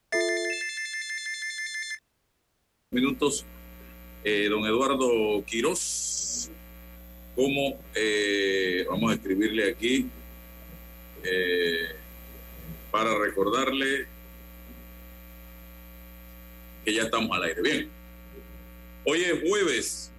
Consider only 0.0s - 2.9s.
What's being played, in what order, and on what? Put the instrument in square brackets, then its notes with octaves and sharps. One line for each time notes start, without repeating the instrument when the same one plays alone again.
[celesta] F4 A4 E5 [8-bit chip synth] A6 C7
[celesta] E7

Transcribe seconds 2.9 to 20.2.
minutos eh, don Eduardo Quirós, como, eh, vamos a escribirle aquí, eh, para recordarle que ya estamos al aire. Bien, hoy es jueves,